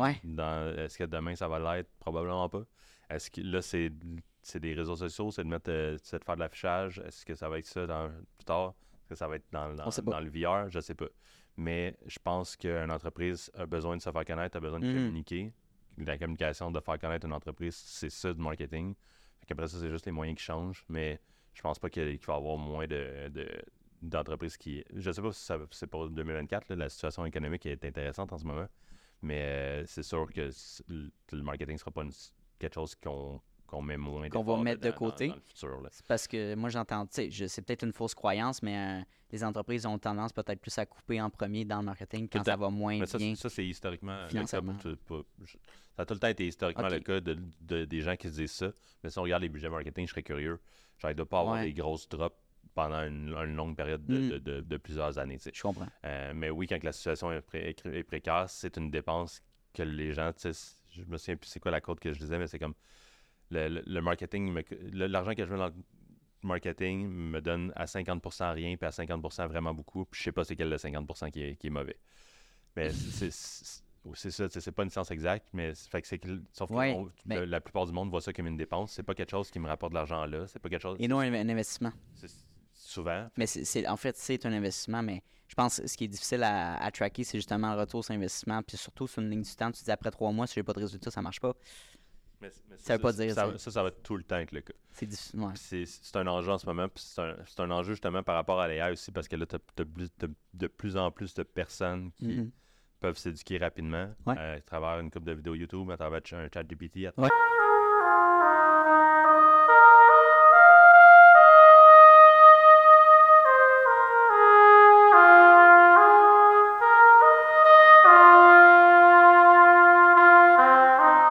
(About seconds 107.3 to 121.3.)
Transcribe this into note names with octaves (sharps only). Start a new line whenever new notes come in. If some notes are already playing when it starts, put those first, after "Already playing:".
Already playing: A#4
G#4
F4
D#4
D#4
D#5
A#4
D#5
F5
F5
D#5
C5
A#4
G#4
F4
G#4
A#4
D#5
D#5
F4
F4
C4
D#4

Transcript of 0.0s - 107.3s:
Ouais. Est-ce que demain, ça va l'être? Probablement pas. Est-ce que là, c'est c'est des réseaux sociaux, c'est de mettre euh, de faire de l'affichage. Est-ce que ça va être ça dans, plus tard? Que ça va être dans, le VR? Je sais pas. Mais je pense qu'une entreprise a besoin de se faire connaître, a besoin de Mhm. communiquer. La communication, de faire connaître une entreprise, c'est ça du marketing. Fait Après ça, c'est juste les moyens qui changent. Mais je pense pas qu'il va y avoir moins de, de- d'entreprises qui. Je sais pas si c'est pour 2024. là, la situation économique est intéressante en ce moment. Mais euh, c'est sûr que le le marketing sera pas une- quelque chose qu'on qu'on met moins Qu'on va mettre de dedans côté. dans le futur, là. C'est parce que moi, j'entends, tu sais, c'est peut-être une fausse croyance, mais euh, les entreprises ont tendance peut-être plus à couper en premier dans le marketing quand ça va moins Mais ça, bien. ça, c'est historiquement le cas. financièrement. pour tout- pour- je- ça a tout le temps été historiquement le cas de, de- des gens qui se disent ça. Mais si on regarde les budgets marketing, je serais curieux. Ne doit pas avoir Ouais. des grosses drops pendant une, une longue période de, Mm. de- de- de plusieurs années. Je comprends. Euh, mais oui, quand la situation est, pré- est précaire, c'est une dépense que les gens, je me souviens plus c'est quoi la cote que je disais, mais c'est comme le, le- marketing, l'argent que je mets dans le marketing me donne à 50% rien, puis à 50% vraiment beaucoup, puis je sais pas c'est quel le 50% qui est, qui est mauvais. Mais c'est- ça, c'est pas une science exacte, mais fait que c'est que- sauf que on- le- la plupart du monde voit ça comme une dépense. C'est pas quelque chose qui me rapporte de l'argent là, c'est pas quelque chose. Et non un, un investissement. souvent, Mais c'est, c'est- en fait, c'est un investissement, mais je pense que ce qui est difficile à, à tracker, c'est justement le retour sur investissement. Puis surtout sur une ligne du temps, tu dis après trois mois, si j'ai pas de résultat, ça marche pas. Mais, mais Ça veut pas dire ça, ça. ça, ça va tout le temps être le cas. C'est. Ouais. Puis C'est un enjeu en ce moment, puis c'est un, un enjeu justement par rapport à l'AI aussi, parce que là, tu as, de plus en plus de personnes qui Mhm. peuvent s'éduquer rapidement Ouais. euh, à travers une coupe de vidéos YouTube, à travers un chat GPT, à Ouais.